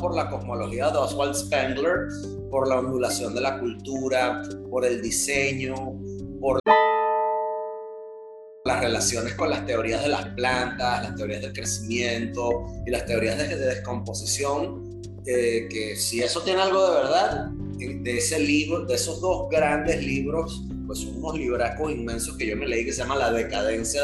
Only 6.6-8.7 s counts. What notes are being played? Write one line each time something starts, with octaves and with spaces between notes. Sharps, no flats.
A4 D#5 A5 B5